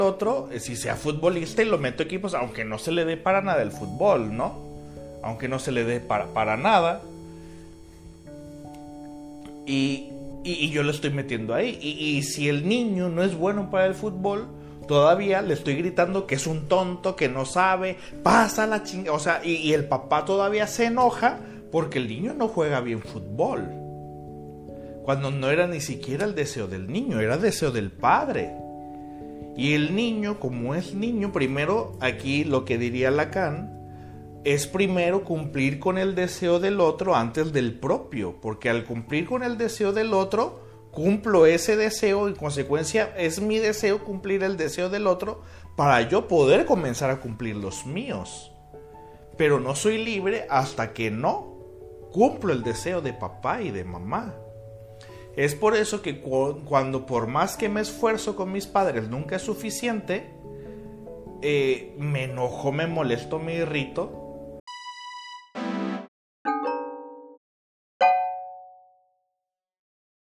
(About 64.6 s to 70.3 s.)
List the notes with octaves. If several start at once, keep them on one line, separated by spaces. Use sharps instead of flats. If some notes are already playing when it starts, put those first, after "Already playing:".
B5
G3 A3 B3 C4 E4
C#4 D4 A4 G5
G4 B4 C#5 A#5
C#5 F#5 A5